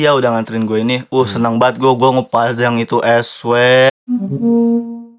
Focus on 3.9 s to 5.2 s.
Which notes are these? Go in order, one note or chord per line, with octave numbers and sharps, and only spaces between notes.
B3
G3
C#3
A#3